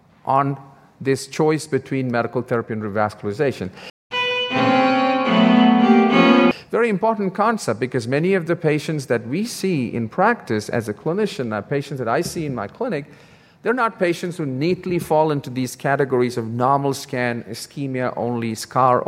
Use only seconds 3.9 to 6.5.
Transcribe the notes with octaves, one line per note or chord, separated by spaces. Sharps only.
B4
C4 C#4
F#3 A3 B3
A#3 G4
F3 B3 C#4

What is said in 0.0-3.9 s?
on this choice between medical therapy and revascularization?